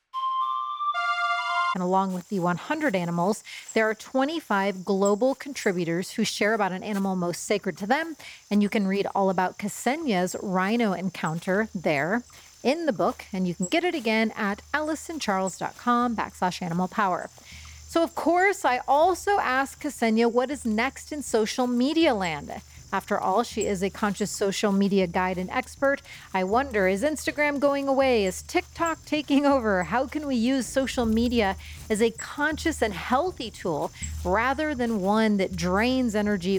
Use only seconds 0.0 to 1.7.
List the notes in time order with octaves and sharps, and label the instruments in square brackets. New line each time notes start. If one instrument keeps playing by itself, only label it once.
[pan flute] C6
D6
[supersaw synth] F5
[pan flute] B5
C6